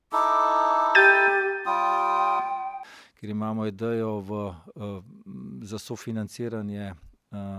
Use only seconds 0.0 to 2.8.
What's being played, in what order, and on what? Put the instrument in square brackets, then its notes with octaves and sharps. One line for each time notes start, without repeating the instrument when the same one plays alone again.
[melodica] D#4 E4 A4 [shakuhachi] D6
[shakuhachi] G4 [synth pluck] G6 A6 D#7
[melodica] G3 F4 D#6 [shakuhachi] G5